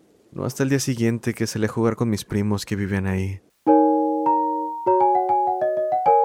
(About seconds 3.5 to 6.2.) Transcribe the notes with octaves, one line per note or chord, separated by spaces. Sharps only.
D#4 A#4 C#5 G#5
A#5
F#4 C#5 A#5
G#5
F#5
G#5
F#5
D#5
D#5
F#5
A#4 C#5 G#5